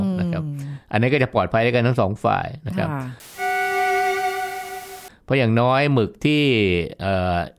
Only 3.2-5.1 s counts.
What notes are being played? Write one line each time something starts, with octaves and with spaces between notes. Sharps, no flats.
G4 F#5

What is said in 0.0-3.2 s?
นะครับอันนี้ก็จะปลอดภัยด้วยกันทั้งสองฝ่ายนะครับค่ะ